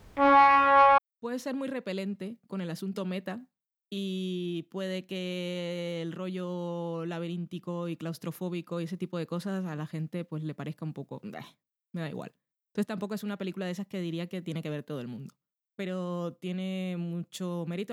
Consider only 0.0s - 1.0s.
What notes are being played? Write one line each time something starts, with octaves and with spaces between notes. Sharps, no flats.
C#4